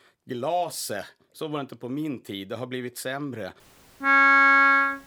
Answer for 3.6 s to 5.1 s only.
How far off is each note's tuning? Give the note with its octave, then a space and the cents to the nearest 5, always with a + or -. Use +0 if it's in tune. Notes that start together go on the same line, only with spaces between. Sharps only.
C#4 -15